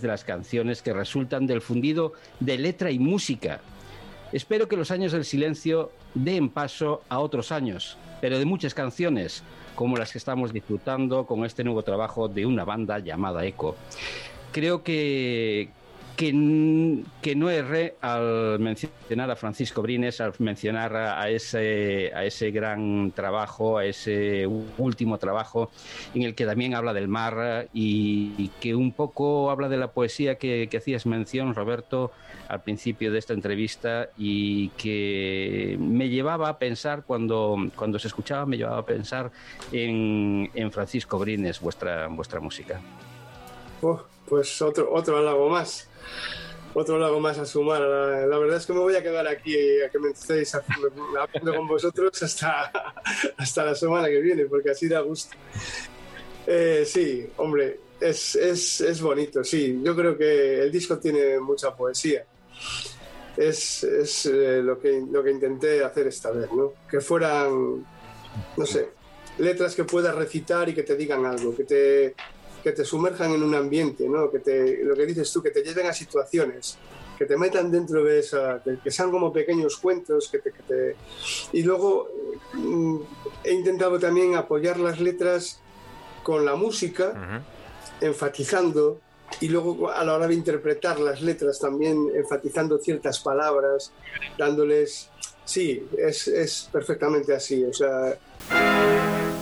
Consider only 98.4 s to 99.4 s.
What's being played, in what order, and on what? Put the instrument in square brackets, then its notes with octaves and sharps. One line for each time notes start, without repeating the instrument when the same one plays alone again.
[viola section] E3 G#3 C4 F5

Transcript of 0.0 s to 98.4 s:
de las canciones que resultan del fundido de letra y música. Espero que los años del silencio den paso a otros años, pero de muchas canciones, como las que estamos disfrutando con este nuevo trabajo de una banda llamada Eco. Creo que, que, que, no erré al mencionar a Francisco Brines, al mencionar a, ese, a ese gran trabajo, a ese último trabajo en el que también habla del mar y, que un poco habla de la poesía que, que, hacías mención, Roberto, al principio de esta entrevista y que me llevaba a pensar, cuando, cuando se escuchaba, me llevaba a pensar en, en Francisco Brines, vuestra, vuestra música. Oh, pues otro, otro halago más otro lago más a sumar. La, verdad es que me voy a quedar aquí a que me estéis hablando con vosotros hasta, hasta la semana que viene, porque así da gusto. Eh, sí, hombre, es, es, es, bonito, sí. Yo creo que el disco tiene mucha poesía. Es, es eh, lo, que, lo que intenté hacer esta vez, ¿no? Que fueran, no sé, letras que puedas recitar y que te digan algo, que te, que te sumerjan en un ambiente, ¿no? que te, lo que dices tú, que te lleven a situaciones, que te metan dentro de esa, que, sean como pequeños cuentos, que te, que te... y luego mm, he intentado también apoyar las letras con la música, uh -huh. enfatizando y luego a la hora de interpretar las letras también enfatizando ciertas palabras, dándoles, sí, es, es perfectamente así, o sea,